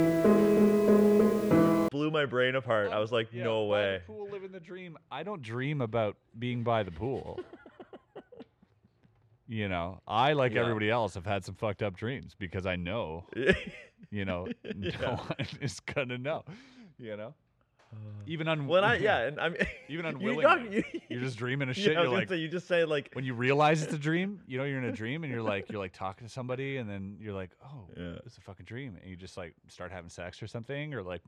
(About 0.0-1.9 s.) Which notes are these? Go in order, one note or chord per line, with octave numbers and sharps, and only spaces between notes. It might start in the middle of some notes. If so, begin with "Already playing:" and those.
Already playing: E3 E4
G#3
G#3
G#3
G#3
E3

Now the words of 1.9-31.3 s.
blew my brain apart. I was like, Yeah, no way. Pool, living the dream. I don't dream about being by the pool. you know, I like Yeah. everybody else have had some fucked up dreams because I know, you know, no one is gonna know. You know, uh, even on well, and I, yeah, and I mean, even you you- you're just dreaming of yeah, shit. Was you're like, say, you just say like, when you realize it's a dream, you know, you're in a dream and you're like, you're like talking to somebody, and then you're like, oh, Yeah. it's a fucking dream, and you just like start having sex or something, or like